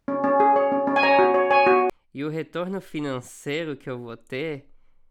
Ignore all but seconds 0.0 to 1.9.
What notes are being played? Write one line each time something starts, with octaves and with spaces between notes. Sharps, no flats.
C#4
C#4
G#4
C#5
C#4
C#4
G#5
C#5 A#5
F#4
C#5
C#5 G#5
F#4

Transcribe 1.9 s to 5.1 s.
e o retorno financeiro que eu vou ter,